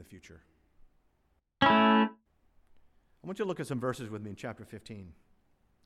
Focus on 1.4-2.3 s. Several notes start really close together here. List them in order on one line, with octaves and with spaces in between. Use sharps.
C#4 E4 A3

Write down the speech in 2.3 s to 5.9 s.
I want you to look at some verses with me in chapter 15.